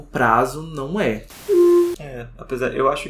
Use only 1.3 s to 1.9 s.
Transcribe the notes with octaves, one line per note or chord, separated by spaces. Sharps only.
G#4
F4